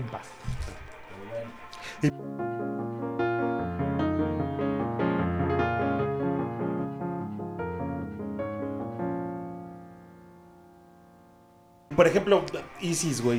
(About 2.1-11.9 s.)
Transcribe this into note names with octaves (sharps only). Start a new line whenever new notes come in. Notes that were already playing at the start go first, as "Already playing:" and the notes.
Already playing: C#3 F4
G#3 C#4
A#2 F4
G#3 C#4
A#2
A#3 C#4
A#2 F4
A#3 C#4
F2
C#3 G#3 C#4
F2 D#4
D#3 A#3
C#3
G#3 C#4
A#2
F3 G#3 C#4
F2
C#3 F3
G#4
A#2 F4
G#3 C#4
C#3 G#4
F3 C#4
A#2
F3 G#3 C#4
C#3
F3 C#4
G#2
F3 G#3
F2 A#4
C#3 A#3 C#4
G#2
G#3 C#4
G#2 C#5
G#3 C#4
A#2
F3 C#4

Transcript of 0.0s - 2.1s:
paz. Y